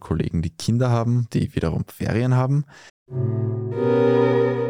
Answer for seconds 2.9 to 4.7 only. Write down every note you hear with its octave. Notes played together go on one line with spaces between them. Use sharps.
A2 C3 F#4
B2 B3 C#4 G4 A#4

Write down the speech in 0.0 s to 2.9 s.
Kollegen, die Kinder haben, die wiederum Ferien haben.